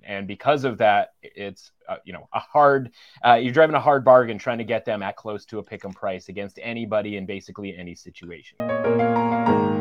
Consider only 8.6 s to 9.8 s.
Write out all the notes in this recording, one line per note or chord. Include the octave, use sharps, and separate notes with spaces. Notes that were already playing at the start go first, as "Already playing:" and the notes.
Already playing: A#2 A#3 D#5
C#5
A#2 A#3 A#4
F5
A#5
F5
G#2 D#3 A#3 A#5